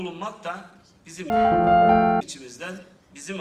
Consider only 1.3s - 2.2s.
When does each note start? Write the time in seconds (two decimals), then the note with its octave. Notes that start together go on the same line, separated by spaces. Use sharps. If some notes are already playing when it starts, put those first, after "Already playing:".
Already playing: A3 F5
1.45 G5
1.52 F3
1.67 F5
1.82 A3
1.89 G5